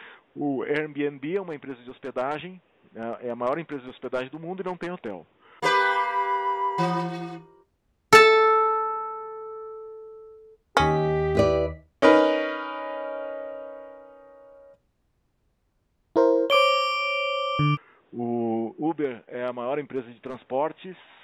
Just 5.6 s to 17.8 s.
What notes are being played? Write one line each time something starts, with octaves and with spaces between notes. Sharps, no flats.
A#3 G4 B4 B5
E3
A4 A5
D#2 C#4 G4 D#5 B6
E4 B4 D5
C#4 D#4 A#4 B4
E4 A#4 C5
C5 C#5 D6 D7 G7
D3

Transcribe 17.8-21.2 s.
O Uber é a maior empresa de transportes